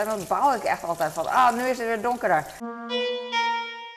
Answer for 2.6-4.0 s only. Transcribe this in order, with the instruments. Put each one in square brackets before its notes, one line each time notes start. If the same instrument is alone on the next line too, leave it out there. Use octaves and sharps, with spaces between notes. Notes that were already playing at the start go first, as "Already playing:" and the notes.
Already playing: [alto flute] A#3
[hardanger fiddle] B4
A#4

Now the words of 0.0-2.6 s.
En dan baal ik echt altijd van, ah, nu is het weer donkerder.